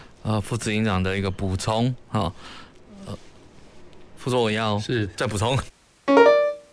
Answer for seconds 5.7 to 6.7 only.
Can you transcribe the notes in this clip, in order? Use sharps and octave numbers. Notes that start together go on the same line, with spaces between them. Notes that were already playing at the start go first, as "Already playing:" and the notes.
C#4
A#4
D5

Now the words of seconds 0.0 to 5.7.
呃副执行长的一个补充哈。副座我要是再补充，